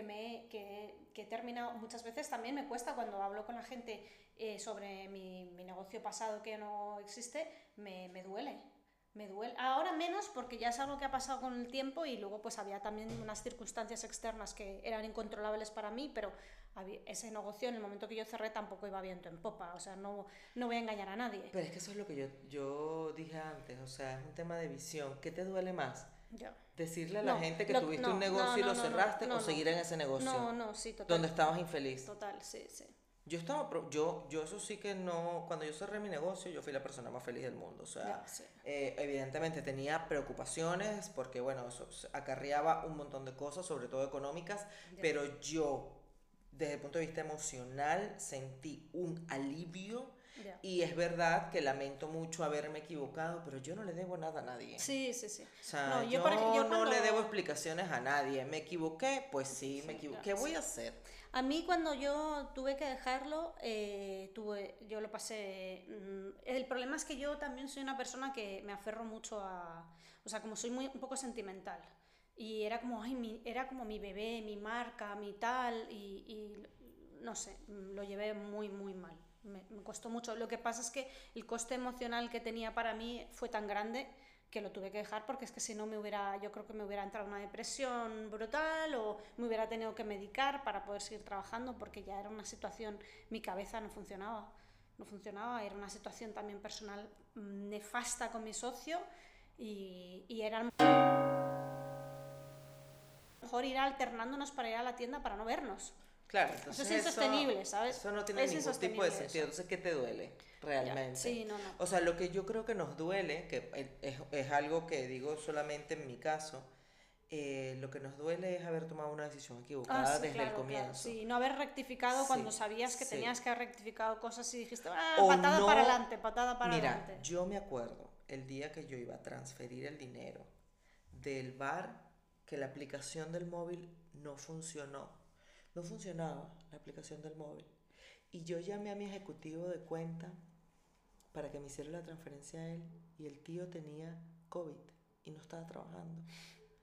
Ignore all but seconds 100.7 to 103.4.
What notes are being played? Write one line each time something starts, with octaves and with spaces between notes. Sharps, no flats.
C#3 C4 D#4 A#4 C#5 F#5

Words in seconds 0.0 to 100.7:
me, que, que, he terminado, muchas veces también me cuesta cuando hablo con la gente eh, sobre mi, mi, negocio pasado que no existe, me, me duele, me duele. Ahora menos porque ya es algo que ha pasado con el tiempo y luego pues había también unas circunstancias externas que eran incontrolables para mí, pero ese negocio en el momento que yo cerré tampoco iba viento en popa, o sea, no, no voy a engañar a nadie. Pero es que eso es lo que yo, yo dije antes, o sea, es un tema de visión. ¿Qué te duele más? Decirle a la gente que tuviste un negocio y lo cerraste o seguir en ese negocio. No, no, sí, total. Donde estabas infeliz. Total, sí, sí. Yo estaba, yo, yo eso sí que no, cuando yo cerré mi negocio, yo fui la persona más feliz del mundo. O sea, eh, evidentemente tenía preocupaciones porque, bueno, eso acarreaba un montón de cosas, sobre todo económicas, pero yo, desde el punto de vista emocional, sentí un alivio y es verdad que lamento mucho haberme equivocado, pero yo no le debo nada a nadie. Sí, sí, sí. O sea, no, yo, yo, no le debo explicaciones a nadie. ¿Me equivoqué? Pues sí, me equivoqué. ¿Qué voy a hacer? A mí cuando yo tuve que dejarlo, eh, tuve, yo lo pasé... Mm, el problema es que yo también soy una persona que me aferro mucho a... O sea, como soy muy, un poco sentimental. Y era como, ay, mi, era como mi bebé, mi marca, mi tal, y, y no sé, lo llevé muy, muy mal me, costó mucho. Lo que pasa es que el coste emocional que tenía para mí fue tan grande que lo tuve que dejar porque es que si no me hubiera, yo creo que me hubiera entrado una depresión brutal o me hubiera tenido que medicar para poder seguir trabajando porque ya era una situación, mi cabeza no funcionaba, no funcionaba, era una situación también personal mm, nefasta con mi socio y, y era a lo